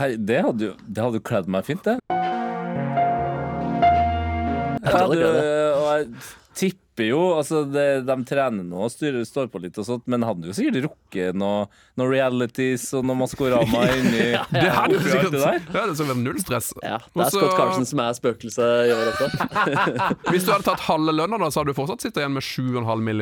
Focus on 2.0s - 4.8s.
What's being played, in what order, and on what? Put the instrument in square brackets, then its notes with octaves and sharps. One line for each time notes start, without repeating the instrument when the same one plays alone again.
[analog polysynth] F3 [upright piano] F#5
[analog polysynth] A#3
A#3
C#3
[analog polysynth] F3 [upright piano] F5
[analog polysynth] D#2
F3
A#3
[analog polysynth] E2 [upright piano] F5
[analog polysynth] E2
E2
C#3